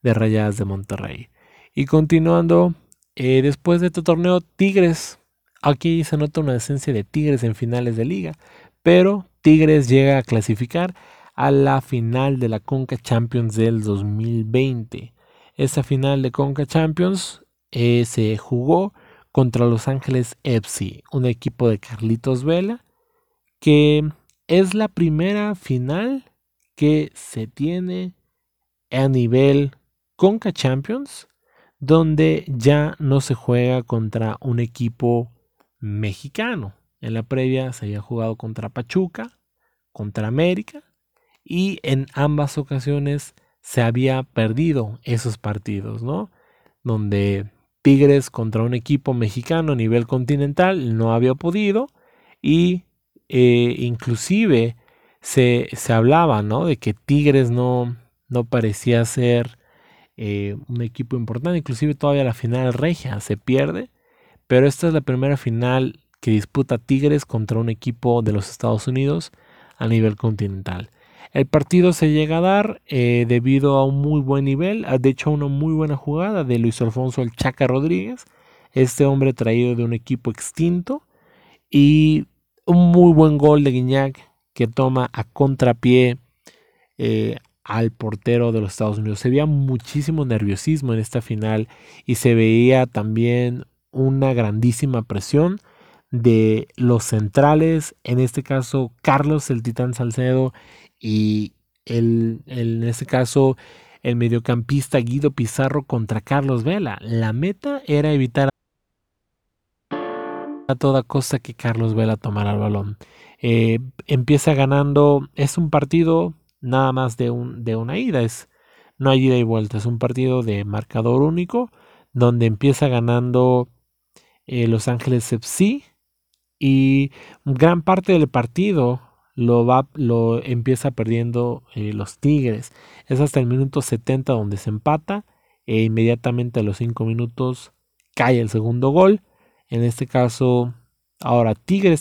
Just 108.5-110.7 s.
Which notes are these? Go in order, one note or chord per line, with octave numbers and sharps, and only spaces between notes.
D4 F4 A4 C#5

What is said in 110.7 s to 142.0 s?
a toda costa que Carlos Vela tomara el balón. Eh, empieza ganando, es un partido nada más de, un, de una ida, es, no hay ida y vuelta, es un partido de marcador único donde empieza ganando eh, Los Ángeles FC y gran parte del partido lo, va, lo empieza perdiendo eh, los Tigres. Es hasta el minuto 70 donde se empata e inmediatamente a los 5 minutos cae el segundo gol. En este caso Ahora Tigres